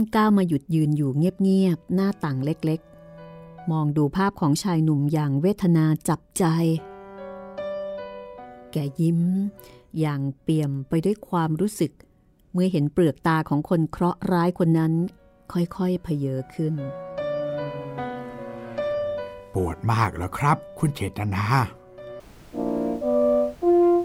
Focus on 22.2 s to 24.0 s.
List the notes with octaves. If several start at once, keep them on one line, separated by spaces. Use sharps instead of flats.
F3 A#3 D4 E4
B3 D5
F4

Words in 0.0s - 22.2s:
ก้าวมาหยุดยืนอยู่เงียบๆหน้าต่างเล็กๆ มองดูภาพของชายหนุ่มอย่างเวทนาจับใจแกยิ้มอย่างเปี่ยมไปด้วยความรู้สึกเมื่อเห็นเปลือกตาของคนเคราะห์ร้ายคนนั้นค่อยๆเพเยอขึ้นปวดมากแล้วครับ คุณเจตนา